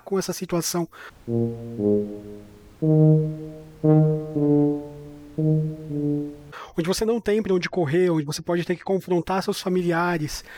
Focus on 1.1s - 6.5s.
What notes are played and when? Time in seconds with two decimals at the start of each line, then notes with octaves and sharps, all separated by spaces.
1.28 A#2
1.78 G#2
2.82 D#3
3.84 D#3
4.35 D3
5.38 D#3
5.90 D3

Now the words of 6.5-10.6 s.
onde você não tem para onde correr, onde você pode ter que confrontar seus familiares,